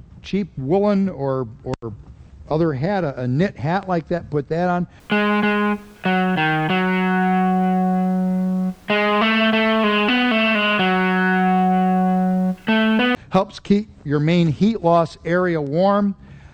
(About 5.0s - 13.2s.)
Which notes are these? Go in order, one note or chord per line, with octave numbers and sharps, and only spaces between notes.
G#3
G#3
F#3
D#3
F#3
G#3
A3
A3
G#3
B3
A3
G#3
F#3
A3
B3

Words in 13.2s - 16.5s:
Helps keep your main heat loss area warm.